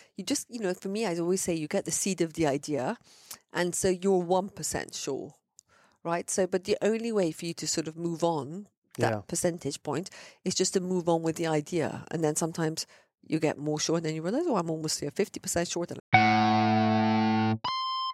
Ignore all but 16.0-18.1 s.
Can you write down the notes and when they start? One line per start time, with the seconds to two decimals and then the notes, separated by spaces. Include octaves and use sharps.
16.14 A2 F#5
17.65 B5 C6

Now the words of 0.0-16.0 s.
you just, you know, for me, I always say you get the seed of the idea, and so you're one percent sure, right? So, but the only way for you to sort of move on that yeah. percentage point is just to move on with the idea, and then sometimes you get more sure and then you realize, oh, I'm almost here 50% short and